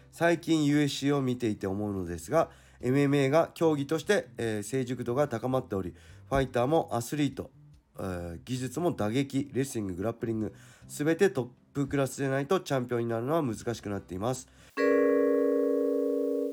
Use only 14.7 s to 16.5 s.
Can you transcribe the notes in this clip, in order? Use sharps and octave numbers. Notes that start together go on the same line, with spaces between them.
C#4 G#4 A#4 B4 D5